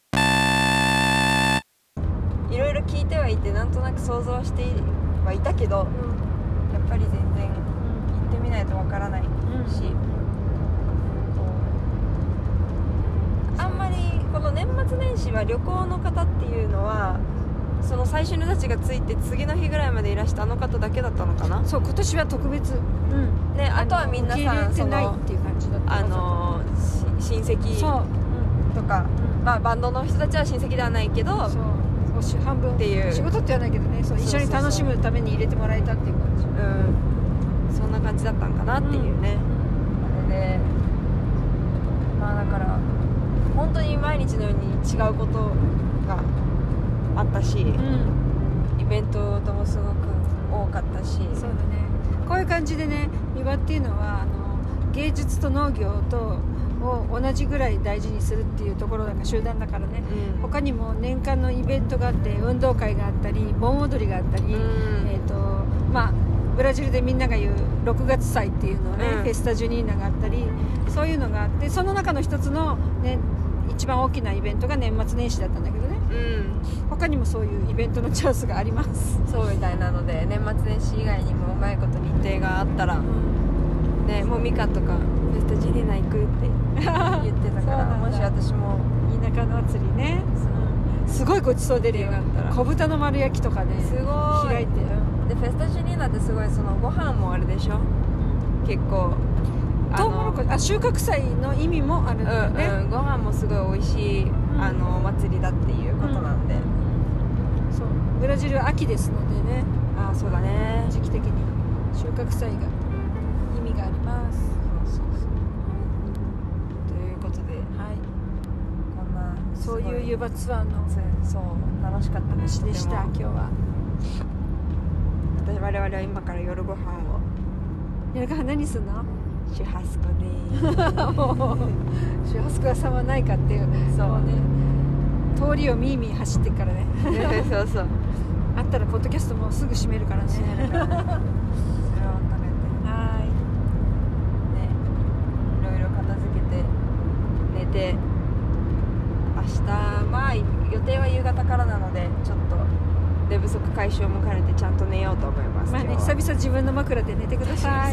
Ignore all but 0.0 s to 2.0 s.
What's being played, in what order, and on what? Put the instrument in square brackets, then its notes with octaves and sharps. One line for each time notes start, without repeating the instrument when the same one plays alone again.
[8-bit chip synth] C2 A5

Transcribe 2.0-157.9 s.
ん。いろいろ聞いてはいてなんとなく想像してはいたけどやっぱり全然行ってみないとわからないし、こうあんまりこの年末年始は旅行の方っていうのはその最初のたちがついて次の日ぐらいまでいらしたあの方だけだったのかな？そう今年は特別。うん。ねあとはみんな受け入さんそのっていう感じだったあのし親戚とか、うん。まあ、バンドの人たちは親戚ではないけどそう。半分。っていう。仕事って言わないけどね。そう一緒に楽しむために入れてもらえたっていう感じ。うん。そんな感じだったんかなっていうね、あれで。まあだから本当に毎日のように違うことがあったし、うんイベントともすごく多かったし。そうだね。こういう感じでね三輪っていうのはあの芸術と農業とを同じぐらい大事にするっていうところだから集団だからね。うん。他にも年間のイベントがあって運動会があったり盆踊りがあったり、うん。えーとまあ、ブラジルでみんなが言う6月祭っていうのをね、うん。フェスタ・ジュニーナがあったりそういうのがあってその中の一つの、ね、一番大きなイベントが年末年始だったんだけどね。うん。他にもそういうイベントのチャンスがあります、そうみたいなので年末年始以外にもうまいこと日程があったらねもうミカとかフェスタジュニーナ行くって言ってたから。もし私も。田舎の祭りね。すごいごちそう出るよ。よかったら。小豚の丸焼きとかねすごい。開いて。でフェスタジュニーナってすごいそのご飯もあれでしょ？結構トウモロコシあ収穫祭の意味もあるんだよね、うんうん、ご飯もすごい美味しい、ん。あのお祭りだっていうことなんで、そう。ブラジルは秋ですのでね。ああそうだね。時期的に。収穫祭が意味があります。そうそうそう。ということではい。こんなそういう湯場葉ツアーの。そう楽しかった話でした今日は。私我々は今から夜ご飯を。夜ご飯何すんの？シュハスコでもうシュハスコ屋さんはないかっていう。そうもね通りをミーミー走ってっからね。そうそう。あったらポッドキャストもうすぐ閉めるからね。閉めるから。ねそれを食べてはい。ね。いろいろ片付けて寝て。明日まあ予定は夕方からなのでちょっと寝不足解消も兼ねてちゃんと寝ようと思います、まあね久々自分の枕で寝てください。